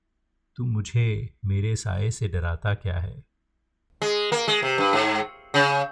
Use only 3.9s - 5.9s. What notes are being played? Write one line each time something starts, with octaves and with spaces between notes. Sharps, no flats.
G#3
A#3
G#3
C3
G2
G#2
C#3